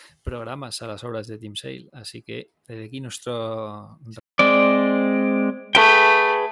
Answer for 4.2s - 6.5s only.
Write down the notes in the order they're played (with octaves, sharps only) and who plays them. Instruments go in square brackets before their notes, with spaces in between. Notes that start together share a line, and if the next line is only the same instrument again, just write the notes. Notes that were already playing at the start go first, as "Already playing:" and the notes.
[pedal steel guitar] G#3 C4 D5
[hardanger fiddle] A3 [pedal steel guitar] G#4 B4 G5